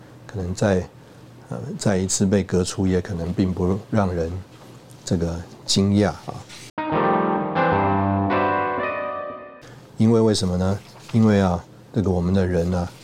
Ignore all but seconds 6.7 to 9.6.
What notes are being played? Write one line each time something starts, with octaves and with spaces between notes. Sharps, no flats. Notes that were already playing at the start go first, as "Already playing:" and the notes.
D#4
D#3 F3 G3 A3
E3 C4 D4 C5
G2
F#4 B4 C5 D5 E5
D5 D#5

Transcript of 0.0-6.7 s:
可能再呃再一次被革除，也可能并不让人这个惊讶啊，